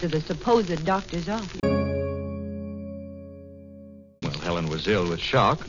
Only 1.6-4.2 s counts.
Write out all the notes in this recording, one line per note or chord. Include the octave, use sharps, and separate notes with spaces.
F2 C#3 G#3 C#5 D7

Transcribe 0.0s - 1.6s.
to the supposed doctor's office?